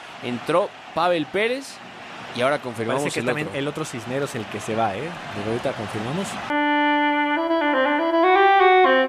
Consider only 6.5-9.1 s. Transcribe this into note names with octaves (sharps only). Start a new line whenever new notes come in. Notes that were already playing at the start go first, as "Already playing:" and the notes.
Already playing: D4
E4
E4
D4
C4
D4
E4
E4
F#4
G4
F#4
C4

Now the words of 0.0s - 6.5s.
entró Pavel Pérez y ahora confirmamos Parece que el también otro. el otro Cisneros el que se va, ¿eh? Pero ahorita confirmamos.